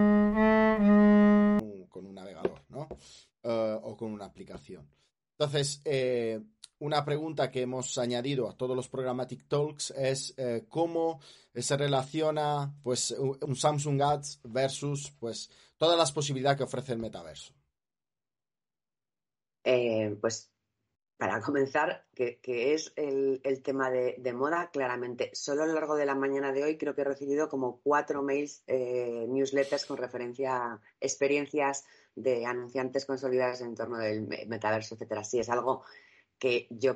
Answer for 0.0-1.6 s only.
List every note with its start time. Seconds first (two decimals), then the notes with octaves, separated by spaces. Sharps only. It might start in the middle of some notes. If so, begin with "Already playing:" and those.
Already playing: G#3
0.36 A3
0.81 G#3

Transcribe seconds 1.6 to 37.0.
un, con un navegador, ¿no? Eh, o con una aplicación. Entonces, eh, una pregunta que hemos añadido a todos los Programmatic Talks es eh, cómo se relaciona pues un Samsung Ads versus pues todas las posibilidades que ofrece el metaverso. Eh, pues para comenzar, que, es el, tema de, moda, claramente, solo a lo largo de la mañana de hoy creo que he recibido como cuatro mails, eh, newsletters con referencia a experiencias de anunciantes consolidados en torno del metaverso, etcétera. Sí, es algo que yo